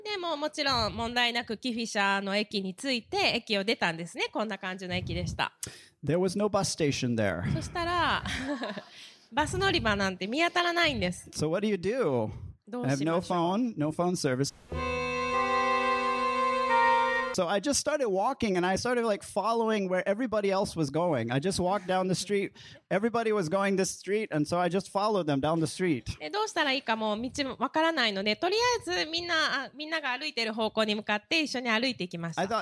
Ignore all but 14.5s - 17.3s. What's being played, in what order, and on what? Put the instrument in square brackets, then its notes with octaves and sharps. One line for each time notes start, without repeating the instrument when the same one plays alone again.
[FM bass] D#2 [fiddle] B3 C5
[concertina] G4
A#4 A#5 D6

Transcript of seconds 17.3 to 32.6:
So I just started walking and I started like following where everybody else was going. I just walked down the street. Everybody was going this street. And so I just followed them down the street. でどうしたらいいかも道もわからないので、とりあえずみんな、あみんなが歩いてる方向に向かって一緒に歩いていきまし I た。